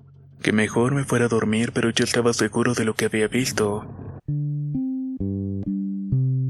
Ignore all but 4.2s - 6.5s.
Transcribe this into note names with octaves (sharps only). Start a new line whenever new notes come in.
D3
C4
G2
G3 D4
C3